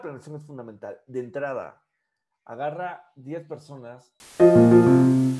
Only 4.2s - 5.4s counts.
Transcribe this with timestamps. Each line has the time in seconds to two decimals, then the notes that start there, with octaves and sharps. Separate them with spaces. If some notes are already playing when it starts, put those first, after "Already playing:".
4.40 F3 D#5
4.55 A#2
4.71 F3
4.86 C3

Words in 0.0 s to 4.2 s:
planeación es fundamental. De entrada, agarra 10 personas